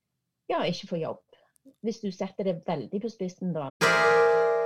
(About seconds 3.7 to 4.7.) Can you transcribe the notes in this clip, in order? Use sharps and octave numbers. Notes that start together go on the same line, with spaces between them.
G#4 A#4 C5 D5 E5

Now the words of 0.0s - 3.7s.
ja, ikke få jobb, hvis du setter det veldig på spissen da.